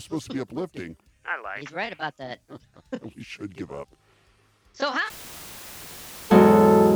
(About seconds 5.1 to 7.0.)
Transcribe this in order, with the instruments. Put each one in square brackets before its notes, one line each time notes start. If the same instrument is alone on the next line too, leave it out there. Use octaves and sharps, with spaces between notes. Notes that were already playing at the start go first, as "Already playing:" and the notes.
[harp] E2 G#2 F#3 [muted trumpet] A4